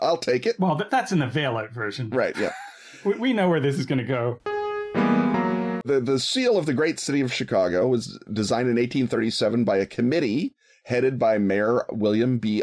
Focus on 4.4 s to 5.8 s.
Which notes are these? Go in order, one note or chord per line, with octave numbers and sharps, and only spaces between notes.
G#4
E3 G3 G#3 A#3 B3
F#3 A#3 A#5